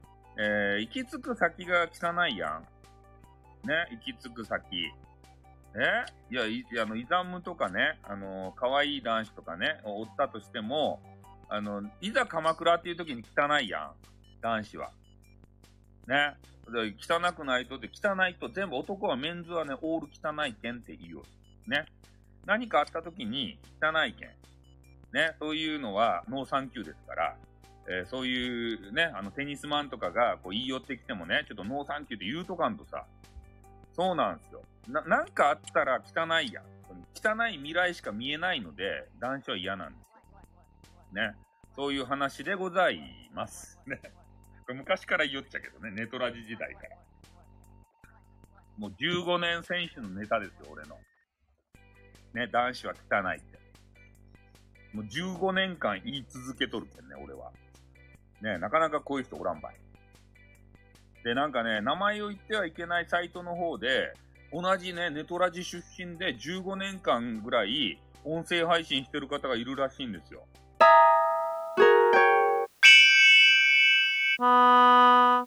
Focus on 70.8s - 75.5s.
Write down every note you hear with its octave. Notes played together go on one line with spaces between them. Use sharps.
E5 G#5 A#5 D#6
F#4 G#4 A#4
C#5 G5
G6 C#7 D7 E7 F#7
B3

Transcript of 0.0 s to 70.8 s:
えー、行き着く先が汚いやん。ね、行き着く先。えいや、い、あの、 IZAM とかね、あの、可愛い男子とかね、おったとしても、あの、いざ鎌倉っていう時に汚いやん。男子は。ね。で汚くないとって汚いと全部男はメンズはね、オール汚いけんって言うよ。ね。何かあった時に汚いけん。ね。そういうのはノーサンキューですから、えー、そういうね、あのテニスマンとかがこう言い寄ってきてもね、ちょっとノーサンキューって言うとかんとさ、そうなんですよ。な、なんかあったら汚いやん。汚い未来しか見えないので、男子は嫌なんですよ。ね。そういう話でございます。ね。これ昔から言っちゃけどね、ネトラジ時代から。もう15年選手のネタですよ、俺の。ね、男子は汚いって。もう15年間言い続けとるけんね、俺は。ね、なかなかこういう人おらんばい。で、なんかね、名前を言ってはいけないサイトの方で、同じね、ネトラジ出身で15年間ぐらい音声配信してる方がいるらしいんですよ。